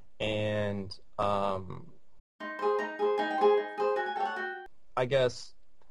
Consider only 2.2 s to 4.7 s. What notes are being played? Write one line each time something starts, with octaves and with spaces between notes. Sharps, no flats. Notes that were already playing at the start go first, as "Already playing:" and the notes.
D#4 C6
G#4 C5
D#4 A#5
G#4 C5
D#4 G#5
G5
G#4 C5 G#5
D#4
G#4 C5
F#4 G#5
G#5
A4 C#5 G5
F#5
F#4 G5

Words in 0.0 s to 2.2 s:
and um,